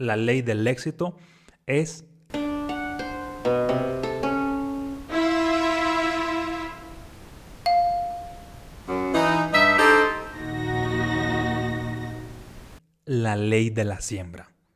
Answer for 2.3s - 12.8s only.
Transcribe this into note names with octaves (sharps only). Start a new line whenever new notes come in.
D4
F#5
C5
B2
C3
A4
C#4
E4 F4 E5
F5
F#2
E3 D#4
G2 D#4 E5
D4 D#4 G4 A4 C5 D#5
A#1 D#2 D#4 F#4 A#6